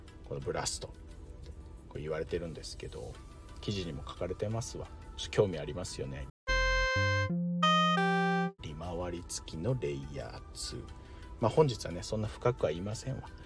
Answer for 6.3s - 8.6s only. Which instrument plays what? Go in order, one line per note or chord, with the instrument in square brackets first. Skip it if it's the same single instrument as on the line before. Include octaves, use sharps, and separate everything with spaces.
[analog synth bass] F1 [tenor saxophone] C5
[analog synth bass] G2
F3
[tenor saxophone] D#5
G4